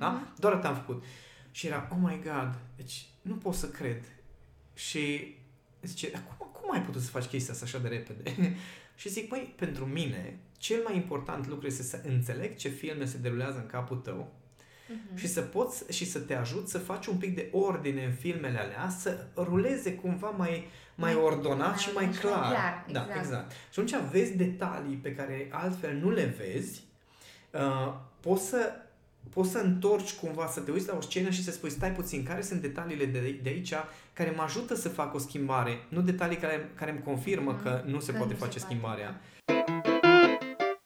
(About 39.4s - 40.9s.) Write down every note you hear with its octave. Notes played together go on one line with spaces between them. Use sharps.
A3 C4 E4 B4
E3
A3 C4 E4 B4
E3 F4
A3 C4 E4 B4
C4
G4 D5 F5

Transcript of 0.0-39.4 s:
da? Mhm. Doar atât am făcut. Și era, oh my god, deci nu pot să cred. Și zice, cum, cum ai putut să faci chestia asta așa de repede? și zic, păi, pentru mine, cel mai important lucru este să înțeleg ce filme se derulează în capul tău uh-huh. și să poți și să te ajut să faci un pic de ordine în filmele alea, să ruleze cumva mai, mai ordonat mai, și mai clar. Mai clar exact. Da, exact. Și atunci vezi detalii pe care altfel nu le vezi, uh, poți să poți să întorci cumva, să te uiți la o scenă și să spui, stai puțin, care sunt detaliile de, de aici care mă ajută să fac o schimbare, nu detalii care, care îmi confirmă mm-hmm. că nu se Că poate nu se face poate, schimbarea.